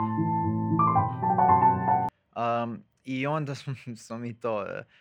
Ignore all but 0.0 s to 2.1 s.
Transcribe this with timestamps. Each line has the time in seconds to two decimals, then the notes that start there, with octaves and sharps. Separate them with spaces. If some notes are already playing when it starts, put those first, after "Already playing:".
Already playing: A2 A5 C6
0.17 E3
0.43 A2
0.70 E3
0.79 D6
0.87 C6
0.95 B2 G5 B5
1.22 F#3 A5
1.30 G5
1.38 F#5 A5
1.48 B2 A5 C6
1.62 A5 C6
1.75 F#3
1.88 F#5 A5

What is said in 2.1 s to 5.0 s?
Um, I onda smo, smo mi to